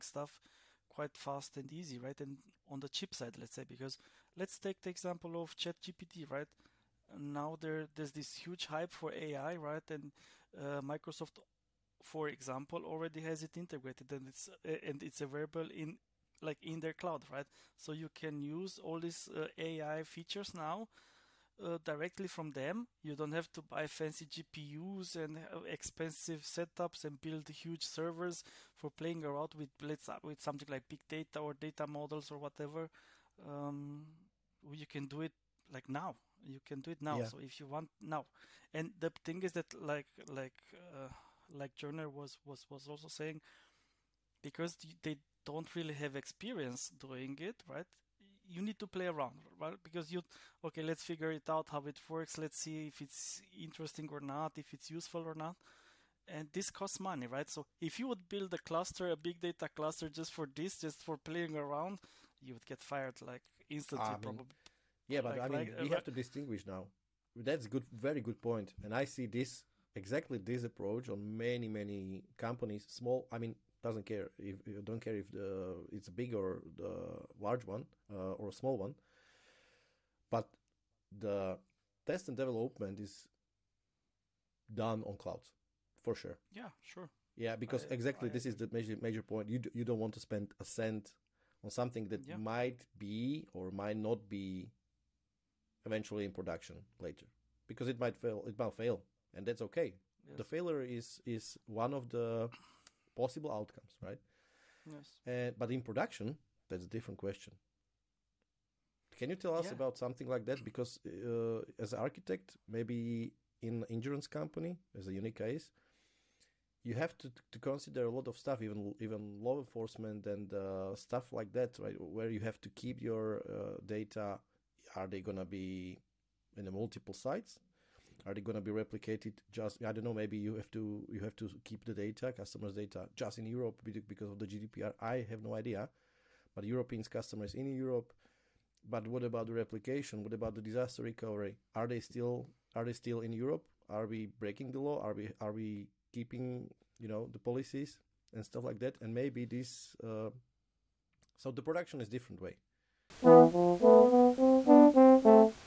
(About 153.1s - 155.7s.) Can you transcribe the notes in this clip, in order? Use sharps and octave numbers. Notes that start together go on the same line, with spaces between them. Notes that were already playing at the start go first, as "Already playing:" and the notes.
E3 B3
F3
A3 B3
B3
C4
B3 D4
C4
A3 C4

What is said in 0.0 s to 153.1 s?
stuff quite fast and easy, right? And on the chip side, let's say, because let's take the example of ChatGPT, right? Now there there's this huge hype for AI, right? And uh, Microsoft, for example, already has it integrated, and it's uh, and it's available in like in their cloud, right? So you can use all these uh, AI features now uh, directly from them. You don't have to buy fancy GPUs and expensive setups and build huge servers for playing around with let's with something like big data or data models or whatever. Um, you can do it like now. You can do it now. Yeah. So if you want now, and the thing is that like like uh, like Joner was was was also saying, because they don't really have experience doing it, right? You need to play around, right? Because you, okay, let's figure it out how it works. Let's see if it's interesting or not, if it's useful or not. And this costs money, right? So if you would build a cluster, a big data cluster just for this, just for playing around, you would get fired like instantly, I mean, probably. Yeah, but like, I mean, like, we uh, have to distinguish now. That's good, very good point. And I see this exactly this approach on many, many companies. Small, I mean, doesn't care if you don't care if the it's a big or the large one uh, or a small one. But the test and development is done on clouds for sure. Yeah sure. Yeah because I, exactly I, this is the major major point. You you don't want to spend a cent on something that yeah. might be or might not be eventually in production later because it might fail it might fail and that's okay. Yes. the failure is is one of the possible outcomes, right? Yes. Uh, but in production, that's a different question. Can you tell us yeah. about something like that? Because uh, as an architect, maybe in insurance company, as a unique case, you have to, to consider a lot of stuff, even even law enforcement and uh, stuff like that, right? Where you have to keep your uh, data. Are they gonna be in the multiple sites? Are they going to be replicated just? I don't know. Maybe you have to you have to keep the data, customers' data, just in Europe because of the GDPR. I have no idea, but Europeans customers in Europe. But what about the replication? What about the disaster recovery? Are they still are they still in Europe? Are we breaking the law? Are we are we keeping you know the policies and stuff like that? And maybe this. Uh, so the production is different way.